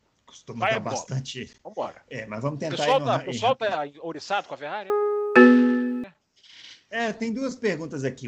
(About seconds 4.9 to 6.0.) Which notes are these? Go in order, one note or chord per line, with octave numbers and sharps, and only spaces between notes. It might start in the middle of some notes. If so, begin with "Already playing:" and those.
Already playing: G#4
B3 F#4 B4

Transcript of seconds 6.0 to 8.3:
É? é, tem duas perguntas aqui.